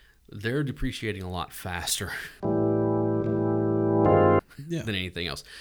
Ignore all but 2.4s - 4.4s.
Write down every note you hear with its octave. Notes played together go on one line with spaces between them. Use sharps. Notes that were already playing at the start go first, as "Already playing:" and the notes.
A2 E3 G3
A2 E3 G3
G2 D#3 G#3 C4 F4